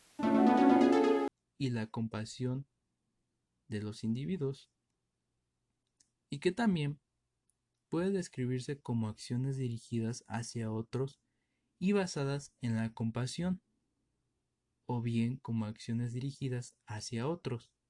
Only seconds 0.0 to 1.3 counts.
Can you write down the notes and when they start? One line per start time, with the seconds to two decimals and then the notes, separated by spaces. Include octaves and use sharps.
0.19 D4
0.23 A3 C#4 F4
0.34 A3
0.38 D4 F#4
0.47 B3
0.54 C#4 D4 F#4
0.69 B3 C#4 F4
0.81 G#4
0.92 A4
1.04 G#4